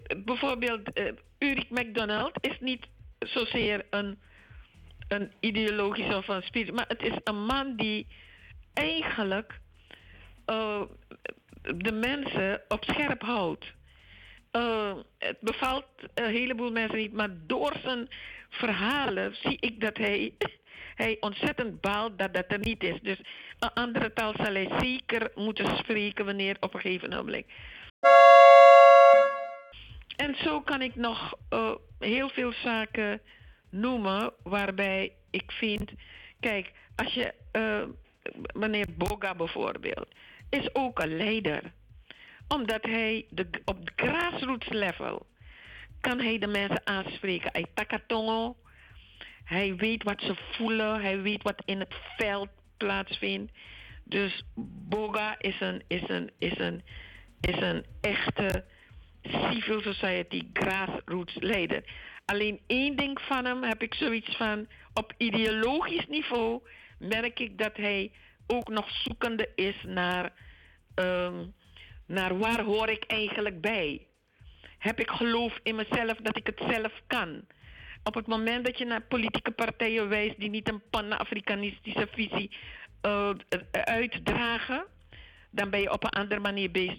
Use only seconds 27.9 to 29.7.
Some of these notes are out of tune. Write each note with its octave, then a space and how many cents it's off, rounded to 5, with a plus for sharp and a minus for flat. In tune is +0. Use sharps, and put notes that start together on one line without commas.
C#5 +0 F5 -25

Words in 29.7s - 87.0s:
En zo kan ik nog eh, heel veel zaken noemen waarbij ik vind, kijk, als je eh, meneer Boga bijvoorbeeld, is ook een leider omdat hij de, op de grassroots level kan hij de mensen aanspreken. Hij takatongo. Hij weet wat ze voelen. Hij weet wat in het veld plaatsvindt. Dus Boga is een, is een, is een, is een echte civil society grassroots leider. Alleen één ding van hem heb ik zoiets van... op ideologisch niveau merk ik dat hij ook nog zoekende is naar... ehm, naar waar hoor ik eigenlijk bij? Heb ik geloof in mezelf dat ik het zelf kan? Op het moment dat je naar politieke partijen wijst die niet een pan-Afrikanistische visie eh, uitdragen, dan ben je op een andere manier bezig.